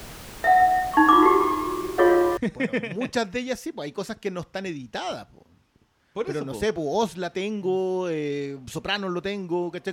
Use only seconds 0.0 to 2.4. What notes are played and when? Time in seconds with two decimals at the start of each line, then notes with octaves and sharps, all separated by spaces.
0.44 E5 F#5
0.94 D#4 C#6
1.09 F4 D6
1.22 F#4 G4
1.98 F4 F#4 G#4 C#5 D#5 F5